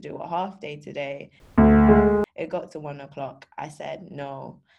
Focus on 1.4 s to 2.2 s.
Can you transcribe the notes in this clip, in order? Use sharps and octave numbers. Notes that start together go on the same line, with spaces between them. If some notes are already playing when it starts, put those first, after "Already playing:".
D2
G#3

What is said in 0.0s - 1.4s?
do a half day today.